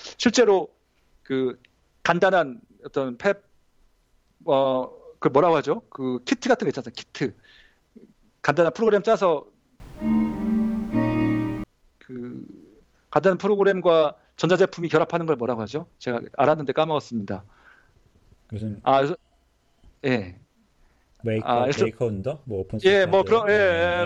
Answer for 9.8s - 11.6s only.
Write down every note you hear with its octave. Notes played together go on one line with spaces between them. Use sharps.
D2 D#4
G3 A3
A#2 C#4 D#4
G3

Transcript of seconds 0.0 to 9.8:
실제로 그 간단한 어떤 펩, 어, 그 뭐라고 하죠? 그 키트 같은 거 있잖아요. 키트. 간단한 프로그램 짜서